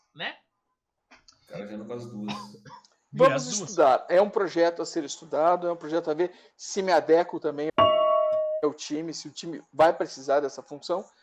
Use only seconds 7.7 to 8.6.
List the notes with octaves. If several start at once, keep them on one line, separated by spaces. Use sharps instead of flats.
D#5 E5 C#6 F7